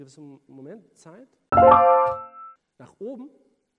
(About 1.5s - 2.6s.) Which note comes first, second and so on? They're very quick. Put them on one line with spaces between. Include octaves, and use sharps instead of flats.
E6 F5 C5 A5 D6